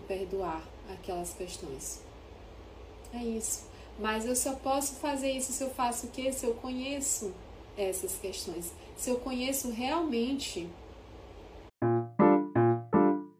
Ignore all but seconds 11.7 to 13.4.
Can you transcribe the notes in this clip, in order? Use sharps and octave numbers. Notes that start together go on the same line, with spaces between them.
A#2
G3 D4 F4 A4
A#2
G3 D4 F4 A4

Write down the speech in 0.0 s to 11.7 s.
perdoar aquelas questões. É isso. Mas eu só posso fazer isso se eu faço o quê? Se eu conheço essas questões. Se eu conheço realmente